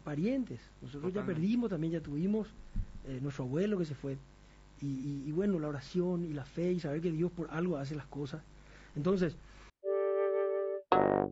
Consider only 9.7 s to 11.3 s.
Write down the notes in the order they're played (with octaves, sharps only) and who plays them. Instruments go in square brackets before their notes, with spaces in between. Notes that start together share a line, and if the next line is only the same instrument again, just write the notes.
[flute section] G4 A4 D5
[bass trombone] G1 [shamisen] F#3 [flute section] D#5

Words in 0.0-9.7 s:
parientes. Nosotros ya perdimos, también ya tuvimos eh, nuestro abuelo que se fue. Y, bueno, la oración y la fe y saber que Dios por algo hace las cosas. Entonces,